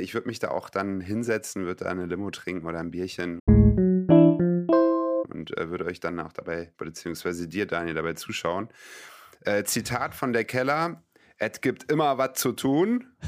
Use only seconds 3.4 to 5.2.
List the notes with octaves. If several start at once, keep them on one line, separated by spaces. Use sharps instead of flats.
A1 D2 A2 G#3
F#3
E3 D4 E4
F3
E4 C5